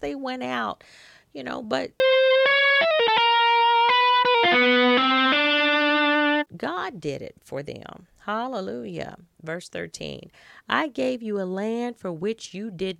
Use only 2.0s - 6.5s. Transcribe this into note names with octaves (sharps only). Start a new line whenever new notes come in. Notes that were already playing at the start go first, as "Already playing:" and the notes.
Already playing: C5
C#5
E5
D#5
A#4
A4
A#4
B4
B4
A#4
F4
B3
C4
D4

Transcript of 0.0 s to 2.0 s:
they went out, you know, but